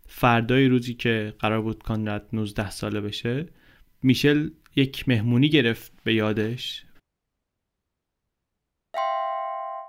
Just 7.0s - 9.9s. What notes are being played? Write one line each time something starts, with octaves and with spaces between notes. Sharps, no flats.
E5 F5 G5 C6